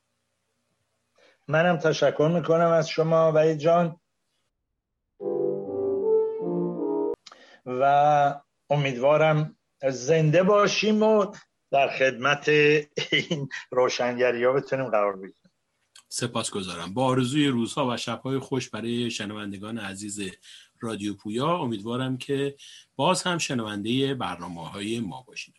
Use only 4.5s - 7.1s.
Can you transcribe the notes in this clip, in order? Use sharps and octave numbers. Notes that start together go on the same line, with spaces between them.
D3 G3 F4 G4 G#4 B4
G2 B2 C#4 G4
A4
F3 A#3 D4
D4 E4 G#4 A#4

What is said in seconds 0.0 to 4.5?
منم تشکر می‌کنم از شما و جان